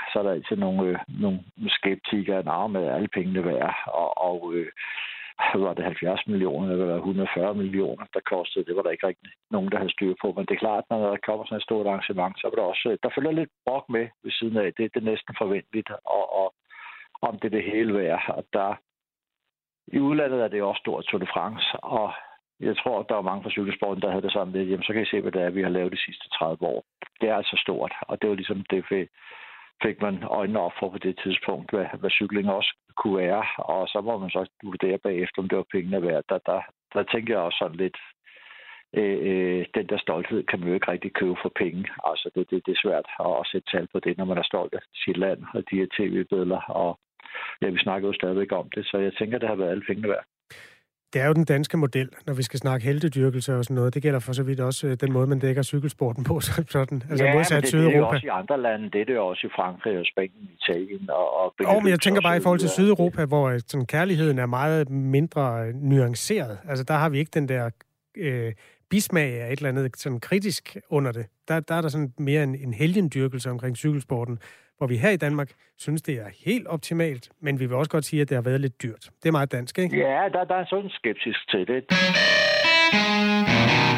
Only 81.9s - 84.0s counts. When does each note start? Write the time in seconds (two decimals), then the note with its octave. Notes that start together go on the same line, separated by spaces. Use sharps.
81.91 F#3 C#5
82.15 D5 D#5
82.64 E4
82.93 G#3
83.47 E2 A#2
83.67 B2 D#3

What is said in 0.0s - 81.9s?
Så er der altid nogle, øh, nogle skeptikere, der med alle pengene værd. Og, og øh, var det 70 millioner, eller 140 millioner, der kostede. Det var der ikke rigtig nogen, der havde styr på. Men det er klart, når der kommer sådan et stort arrangement, så var der også, der følger lidt brok med ved siden af. Det, det er næsten forventeligt, og, og om det er det hele værd. Og der, i udlandet er det også stort Tour de France, og jeg tror, at der var mange fra cykelsporten, der havde det sådan lidt, jamen så kan I se, hvad det er, vi har lavet de sidste 30 år. Det er altså stort, og det var ligesom det, fik, man øjnene op for på det tidspunkt, hvad, hvad cykling også kunne være, og så må man så vurdere bagefter, om det var pengene værd. Der, der, der tænker jeg også sådan lidt, øh, øh, den der stolthed kan man jo ikke rigtig købe for penge. Altså, det, det, det er svært at, at sætte tal på det, når man er stolt af sit land og de her tv-billeder, og ja, vi snakker jo stadigvæk om det, så jeg tænker, det har været alle pengene værd. Det er jo den danske model, når vi skal snakke heldedyrkelse og sådan noget. Det gælder for så vidt også øh, den måde, man dækker cykelsporten på. så- Sådan. Altså ja, modsat men det, det er Sydeuropa. også i andre lande. Det er det også i Frankrig og Spanien, Italien og... og Jo, men jeg tænker bare i forhold til. Sydeuropa, hvor øh, sådan, kærligheden er meget mindre øh, nuanceret. Altså, der har vi ikke den der øh, bismag af et eller andet sådan kritisk under det. Der, der er der sådan mere en, en helgendyrkelse omkring cykelsporten, hvor vi her i Danmark synes, det er helt optimalt, men vi vil også godt sige, at det har været lidt dyrt. Det er meget dansk, ikke? Ja, der, der er sådan en skeptisk til det.